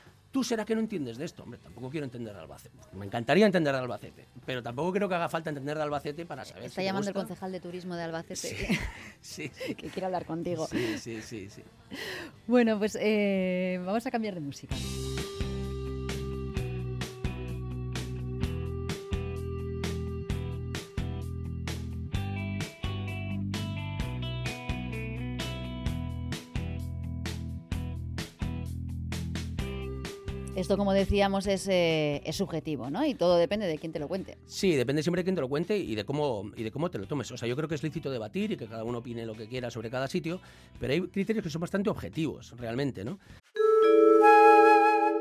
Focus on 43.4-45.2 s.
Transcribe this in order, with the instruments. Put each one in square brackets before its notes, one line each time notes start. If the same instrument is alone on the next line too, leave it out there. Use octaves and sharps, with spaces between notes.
[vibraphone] G#4 [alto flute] A4
[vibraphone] E4 G#4 D5
[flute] G#5